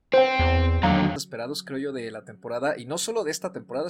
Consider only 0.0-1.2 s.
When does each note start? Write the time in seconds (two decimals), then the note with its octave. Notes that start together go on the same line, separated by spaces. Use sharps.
0.14 C4 C5 G5
0.39 E2
0.83 D#2 D3 F#3 F5 A#5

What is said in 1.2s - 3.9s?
esperados, creo yo, de la temporada. Y no solo de esta temporada,